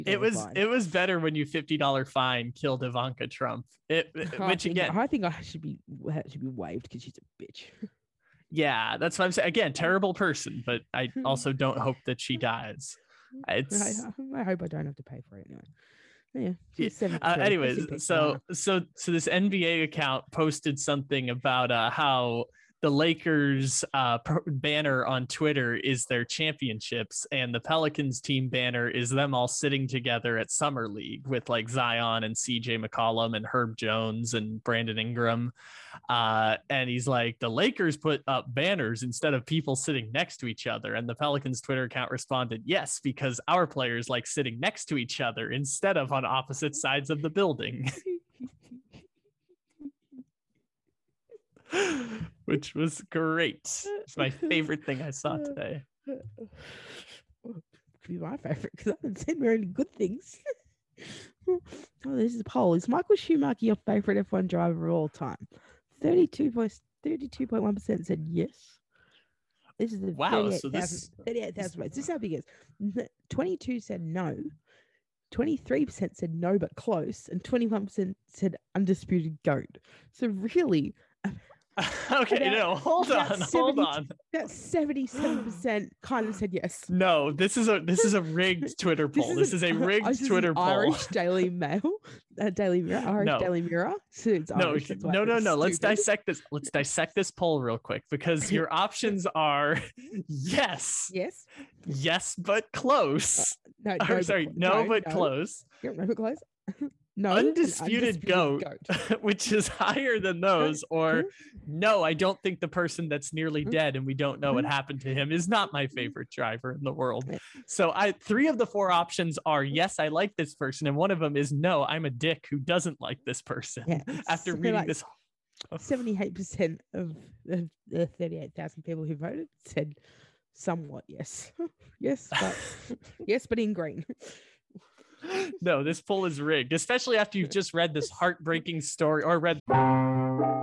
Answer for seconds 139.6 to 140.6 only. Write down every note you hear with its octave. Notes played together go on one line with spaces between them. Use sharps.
C3 G4 C5 G5 A#5
D4 A4 E5 G5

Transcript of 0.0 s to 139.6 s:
It was it was better when you fifty dollar fine killed Ivanka Trump. It which again, I think I should be should be waived because she's a bitch. yeah, that's what I'm saying. Again, terrible person, but I also don't hope that she dies. It's I, I hope I don't have to pay for it anyway. Yeah. Yeah. uh, anyways, so so so this NBA account posted something about uh, how the Lakers uh, banner on Twitter is their championships, and the Pelicans team banner is them all sitting together at Summer League with like Zion and CJ McCollum and Herb Jones and Brandon Ingram. Uh, and he's like, the Lakers put up banners instead of people sitting next to each other. And the Pelicans Twitter account responded, yes, because our players like sitting next to each other instead of on opposite sides of the building. which was great. It's my favorite thing I saw today. could be my favorite because I haven't seen very good things. oh, this is a poll. Is Michael Schumacher your favorite F1 driver of all time? 32.1% said yes. This is the Wow, so 38,000 this- 38,000 votes. This is how big it is. 22 said no. 23% said no, but close. And 21% said undisputed GOAT. So really, okay, no, hold on, hold on. that 77% kind of said yes. No, this is a this is a rigged Twitter poll. This, is a an- rigged this is an Twitter poll. Irish Daily Mail, uh, Daily Mirror, Irish No. Daily Mirror. So it's No, Irish, no, no, it's no. Let's dissect this. Let's dissect this poll real quick because your options are yes, Yes. yes, but close. No. Or, no but sorry, clo- no, but close. Yeah, no, but close. No. and Undisputed goat. which is higher than those, or no, I don't think the person that's nearly dead and we don't know what happened to him is not my favorite driver in the world. So I three of the four options are yes, I like this person, and one of them is no, I'm a dick who doesn't like this person. Yeah, After reading like this, Seventy-eight percent of the, the thirty-eight thousand people who voted said somewhat yes, yes, but yes, but in green. No, this poll is rigged, especially after you've just read this heartbreaking story or read